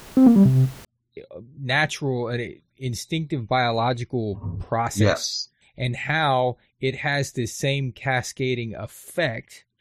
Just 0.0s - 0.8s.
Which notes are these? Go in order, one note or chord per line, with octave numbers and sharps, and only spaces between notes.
C4
A#3
G3
C3